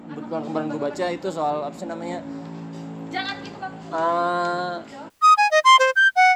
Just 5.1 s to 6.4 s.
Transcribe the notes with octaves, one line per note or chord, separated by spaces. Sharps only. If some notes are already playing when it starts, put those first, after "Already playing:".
D#6
G#5
D#5
C6
C5
G6
F#5